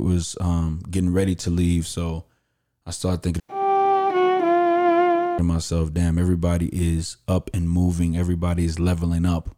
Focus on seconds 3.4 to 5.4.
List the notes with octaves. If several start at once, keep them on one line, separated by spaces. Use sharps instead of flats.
G4
F#4
F4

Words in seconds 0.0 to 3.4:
was um getting ready to leave, so I started thinking